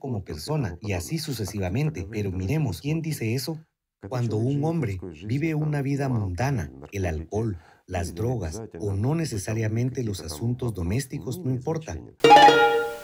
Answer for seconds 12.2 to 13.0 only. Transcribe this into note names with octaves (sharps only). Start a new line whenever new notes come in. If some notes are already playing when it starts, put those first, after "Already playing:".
A#4
G#5
D5
G#5
A#4